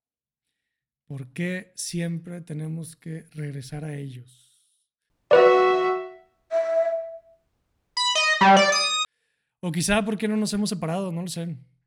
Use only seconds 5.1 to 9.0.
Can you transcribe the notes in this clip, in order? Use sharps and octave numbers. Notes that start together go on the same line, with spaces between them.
F#4 B4 D5 E5
E5
B5
D#5
G3
D5
D#6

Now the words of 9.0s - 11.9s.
O quizá porque no nos hemos separado, no lo sé.